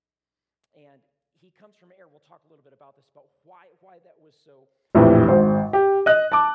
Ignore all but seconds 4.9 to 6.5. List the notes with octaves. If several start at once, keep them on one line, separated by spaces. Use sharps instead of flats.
A#1 F2 A2 E3 G4 B4
G#1 G#2 C5
G4
D#5 F#6
A5 D6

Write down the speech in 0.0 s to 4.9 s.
And he comes from air. We'll talk a little bit about this, about why, why that was so